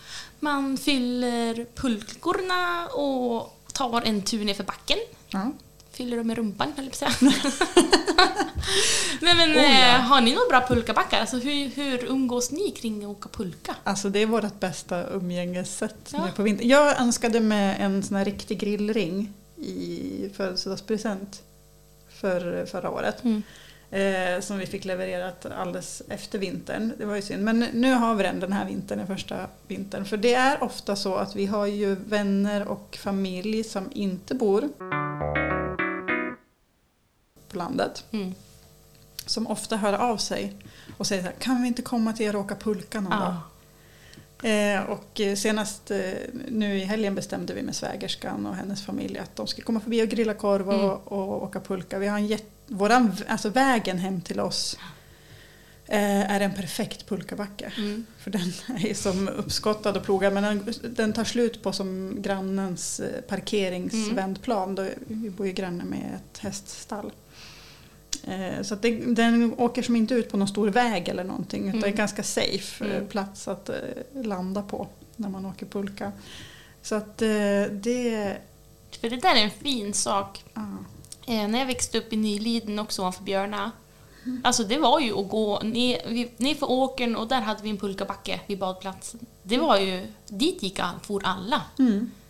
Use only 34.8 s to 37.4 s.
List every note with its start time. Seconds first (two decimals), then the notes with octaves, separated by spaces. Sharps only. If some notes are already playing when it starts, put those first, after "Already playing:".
Already playing: F#3
34.92 D3 D4
35.21 D2
35.35 C#4 D#4
35.50 F#3
35.79 F#3 D4 E4
36.08 B3 D#4 F4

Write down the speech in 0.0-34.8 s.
man fyller pulkorna och tar en tur ner för backen. Ja. Fyller dem med rumpan, höll jag på. Nej men, Oh, ja. eh, har ni några bra pulkabackar? Alltså, hur, hur umgås ni kring att åka pulka? Alltså det är vårt bästa umgängessätt Ja. nu på vintern. Jag önskade mig en sån här riktig grillring i födelsedagspresent för förra året. Mm. Eh, som vi fick levererat alldeles efter vintern. Det var ju synd. Men nu har vi den den här vintern, den första vintern. För det är ofta så att vi har ju vänner och familj som inte bor